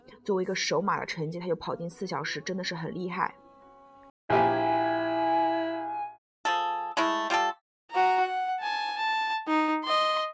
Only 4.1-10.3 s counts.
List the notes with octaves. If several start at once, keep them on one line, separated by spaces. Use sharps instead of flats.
A#1 E4 G4 G#5
F3 G#4 A4
G#3 A3 E4
G3 F4 G4 A4
F#4 A#5
F#5
G#5 A5
A5
D#4
D#5 C6